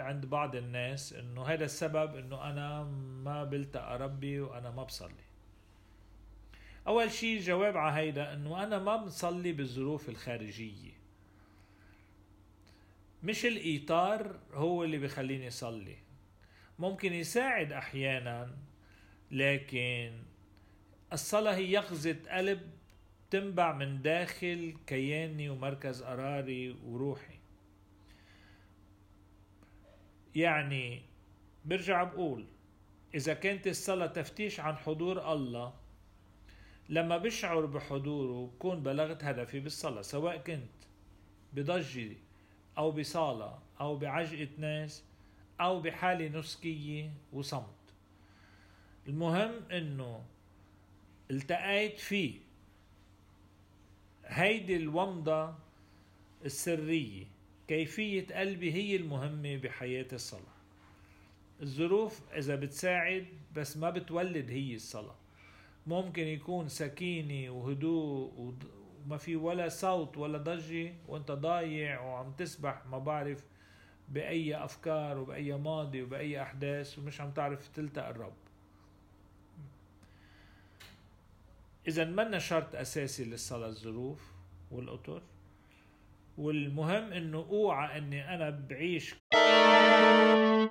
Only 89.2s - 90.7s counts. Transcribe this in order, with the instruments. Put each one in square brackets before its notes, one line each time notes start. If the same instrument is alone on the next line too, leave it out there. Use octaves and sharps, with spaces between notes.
[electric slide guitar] A3 E5 [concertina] D#4 A4 A#4 [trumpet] D5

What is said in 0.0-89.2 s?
عند بعض الناس إنه هذا السبب إنه أنا ما بلتقى ربي وأنا ما بصلي. أول شيء جواب على هيدا إنه أنا ما بصلي بالظروف الخارجية. مش الإيطار هو اللي بخليني أصلي. ممكن يساعد أحيانا لكن الصلاة هي يقظة قلب تنبع من داخل كياني ومركز قراري وروحي. يعني برجع بقول إذا كانت الصلاة تفتيش عن حضور الله لما بشعر بحضوره بكون بلغت هدفي بالصلاة سواء كنت بضجة أو بصالة أو بعجقة ناس أو بحالة نسكية وصمت. المهم إنه التقيت فيه هيدي الومضة السرية كيفية قلبي هي المهمة بحياة الصلاة. الظروف إذا بتساعد بس ما بتولد هي الصلاة. ممكن يكون سكينة وهدوء وما في ولا صوت ولا ضجة وإنت ضايع وعم تسبح ما بعرف بأي أفكار وبأي ماضي وبأي أحداث ومش عم تعرف تلتقى الرب. إذا منا شرط أساسي للصلاة الظروف والأطر والمهم إنه أوعى إني أنا بعيش